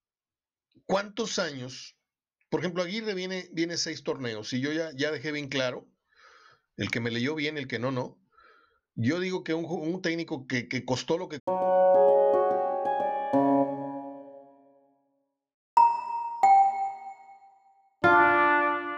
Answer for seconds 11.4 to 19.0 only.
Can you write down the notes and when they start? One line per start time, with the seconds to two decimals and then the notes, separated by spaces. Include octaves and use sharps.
11.47 F#3
11.62 F#5
11.94 G#4
12.08 D#5
12.33 F#4
12.51 G4
12.85 G#5
13.00 D5
13.33 C#3
15.77 A#5
16.43 G5
18.04 D4 F4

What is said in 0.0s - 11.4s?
¿Cuántos años por ejemplo, Aguirre viene, viene seis torneos y yo ya, ya dejé bien claro, el que me leyó bien, el que no, no. Yo digo que un, técnico que, costó lo que